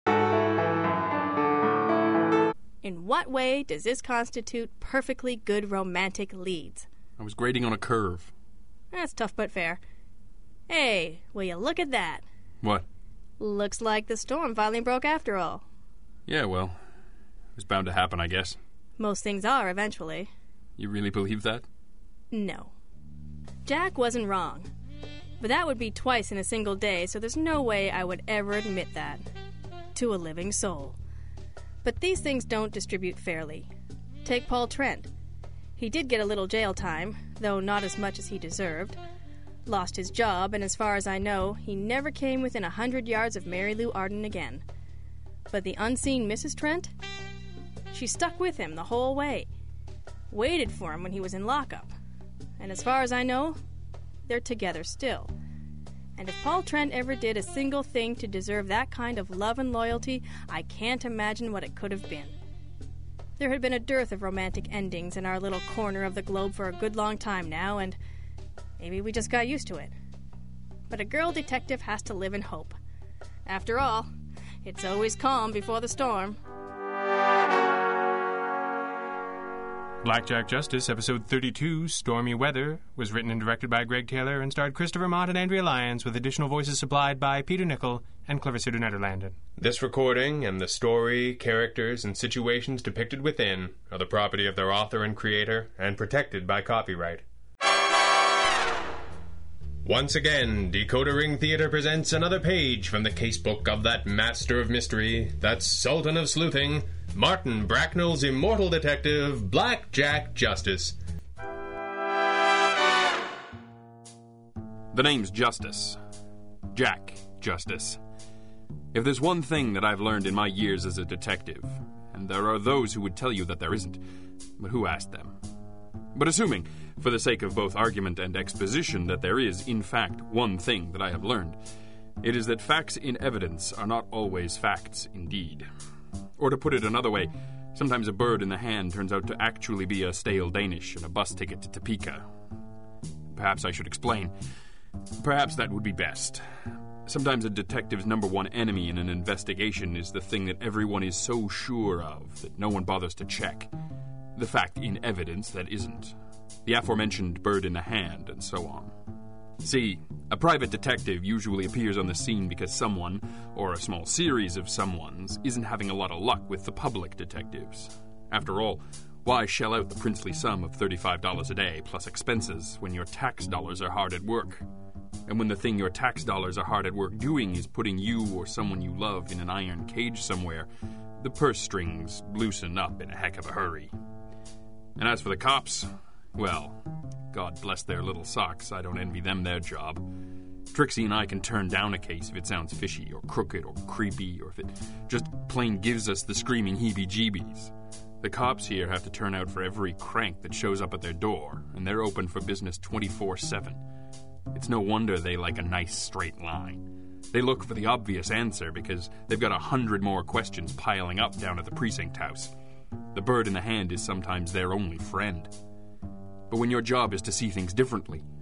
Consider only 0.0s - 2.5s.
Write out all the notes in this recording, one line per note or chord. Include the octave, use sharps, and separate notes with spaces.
G#2 F#4 A4
E4
E3
F#2
D4
D3
A2
E4
E3
A4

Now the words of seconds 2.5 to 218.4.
In what way does this constitute perfectly good romantic leads? I was grading on a curve. That's tough but fair. Hey, will you look at that? What? Looks like the storm finally broke after all. Yeah, well, it was bound to happen, I guess. Most things are eventually. You really believe that? No. Jack wasn't wrong. But that would be twice in a single day, so there's no way I would ever admit that. To a living soul. But these things don't distribute fairly. Take Paul Trent. He did get a little jail time, though not as much as he deserved. Lost his job, and as far as I know, he never came within a hundred yards of Mary Lou Arden again. But the unseen Mrs. Trent? She stuck with him the whole way. Waited for him when he was in lockup. And as far as I know, they're together still. And if Paul Trent ever did a single thing to deserve that kind of love and loyalty, I can't imagine what it could have been. There had been a dearth of romantic endings in our little corner of the globe for a good long time now, and maybe we just got used to it. But a girl detective has to live in hope. After all, it's always calm before the storm. Black Jack Justice, Episode 32, Stormy Weather, was written and directed by Greg Taylor and starred Christopher Mott and Andrea Lyons, with additional voices supplied by Peter Nickel and Clarissa Nederlanden. This recording and the story, characters, and situations depicted within are the property of their author and creator and protected by copyright. Once again, Decoder Ring Theatre presents another page from the casebook of that master of mystery, that sultan of sleuthing, Martin Bracknell's immortal detective, Black Jack Justice. The name's Justice. Jack Justice. If there's one thing that I've learned in my years as a detective, and there are those who would tell you that there isn't, but who asked them? But assuming, for the sake of both argument and exposition, that there is, in fact, one thing that I have learned, It is that facts in evidence are not always facts indeed. Or to put it another way, sometimes a bird in the hand turns out to actually be a stale Danish and a bus ticket to Topeka. Perhaps I should explain. Perhaps that would be best. Sometimes a detective's number one enemy in an investigation is the thing that everyone is so sure of that no one bothers to check. The fact in evidence that isn't. The aforementioned bird in the hand, and so on. See, a private detective usually appears on the scene because someone, or a small series of someones, isn't having a lot of luck with the public detectives. After all, why shell out the princely sum of $35 a day plus expenses when your tax dollars are hard at work? And when the thing your tax dollars are hard at work doing is putting you or someone you love in an iron cage somewhere, the purse strings loosen up in a heck of a hurry. And as for the cops, well, God bless their little socks, I don't envy them their job. Trixie and I can turn down a case if it sounds fishy or crooked or creepy or if it just plain gives us the screaming heebie jeebies. The cops here have to turn out for every crank that shows up at their door, and they're open for business 24 7. It's no wonder they like a nice straight line. They look for the obvious answer because they've got a hundred more questions piling up down at the precinct house. The bird in the hand is sometimes their only friend. But when your job is to see things differently,